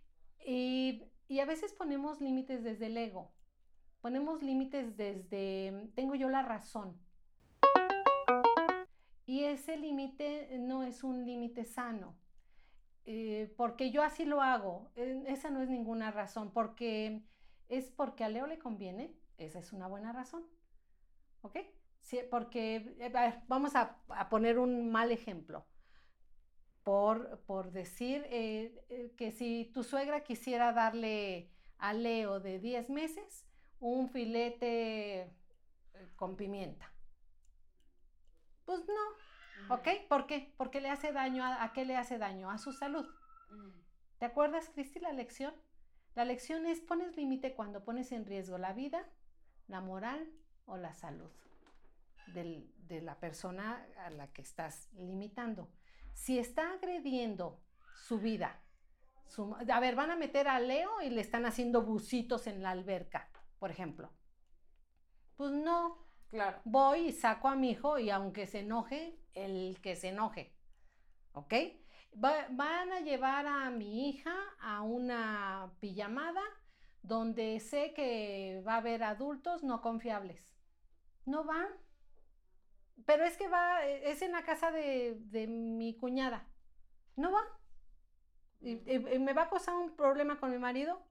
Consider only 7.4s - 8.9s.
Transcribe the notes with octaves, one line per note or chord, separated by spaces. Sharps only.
C#5
F#4
G4
C#5
B3
A#4
E4
F#4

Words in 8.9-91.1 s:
Y ese límite no es un límite sano. Eh, porque yo así lo hago. Eh, esa no es ninguna razón. Porque es porque a Leo le conviene, esa es una buena razón. ¿Ok? Sí, porque, eh, vamos a, a poner un mal ejemplo. Por, por decir que si tu suegra quisiera darle a Leo de 10 meses un filete eh, con pimienta. Pues no, ¿ok? ¿Por qué? Porque le hace daño, ¿a, a qué le hace daño? A su salud. ¿Te acuerdas, Cristi, la lección? La lección es pones límite cuando pones en riesgo la vida, la moral o la salud del- de la persona a la que estás limitando. Si está agrediendo su vida, a ver, van a meter a Leo y le están haciendo bucitos en la alberca, por ejemplo. Pues no, claro. voy y saco a mi hijo y aunque se enoje, el que se enoje. ¿Ok? Va- van a llevar a mi hija a una pijamada donde sé que va a haber adultos no confiables. No van. Pero es que va, eh, es en la casa de, de mi cuñada. No va. ¿Y, y- y me va a causar un problema con mi marido?